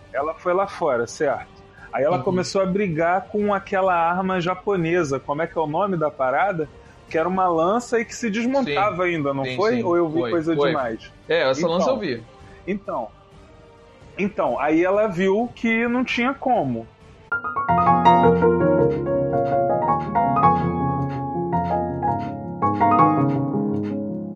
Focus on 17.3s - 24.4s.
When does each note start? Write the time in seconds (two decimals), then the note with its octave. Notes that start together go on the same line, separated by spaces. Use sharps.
17.32 F6
17.44 D#6
17.56 C#6
17.68 F2 F5 A#5
17.78 D#6
17.86 F2 G#5 C#6
18.05 F3 F5 A#5
18.23 F2 A#4
18.42 F4 A#4
18.60 D#3 C#5
18.78 C#2 A#4
18.96 F4
19.06 C#5
19.15 C#3
19.33 A#2 C#5 F5
19.51 F4 C#5 F5
19.69 F3 D#5 G#5
19.82 A#5
19.87 D#2 G#5 C#6
20.06 G#3
20.15 F5 A#5
20.25 C#3
20.36 D#6
20.43 F2 G#5 C#6
20.61 F2
20.80 C#3
20.98 C#3
21.16 C#3
21.34 F3
21.53 F2 F5 A#5
21.70 F4 D#5 G#5
21.89 C#3
22.03 G#5
22.07 G#2 F5 A#5
22.26 C#4
22.44 F3
22.62 G#2 G#5 C#6
22.80 G#2 F5 A#5
22.91 D#6
22.99 D#3 G#5 C#6
23.17 C#3
23.36 C#3
23.53 G#3
23.72 G#2
23.90 C#4
24.09 F3